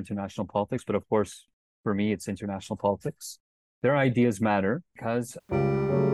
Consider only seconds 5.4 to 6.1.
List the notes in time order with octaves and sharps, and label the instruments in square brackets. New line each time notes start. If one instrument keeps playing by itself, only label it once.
[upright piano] C#2 [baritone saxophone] G3
[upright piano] C#3 F#3 A3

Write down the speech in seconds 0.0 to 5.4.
international politics, but of course, for me, it's international politics. Their ideas matter because